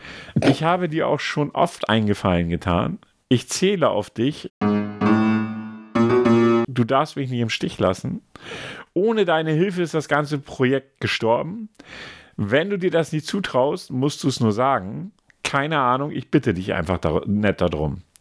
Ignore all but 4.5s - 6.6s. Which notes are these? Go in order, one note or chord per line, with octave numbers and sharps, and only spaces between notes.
G#2
G#2
A2
A#2
B2
A#2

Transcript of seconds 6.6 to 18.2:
Du darfst mich nicht im Stich lassen. Ohne deine Hilfe ist das ganze Projekt gestorben. Wenn du dir das nicht zutraust, musst du es nur sagen. Keine Ahnung, ich bitte dich einfach dar nett darum.